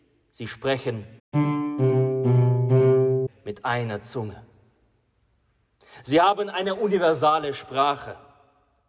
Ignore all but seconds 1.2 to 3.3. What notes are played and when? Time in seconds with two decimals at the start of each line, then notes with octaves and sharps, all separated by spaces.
1.34 D3
1.79 C3
2.24 B2
2.70 C3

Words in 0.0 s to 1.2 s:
sie sprechen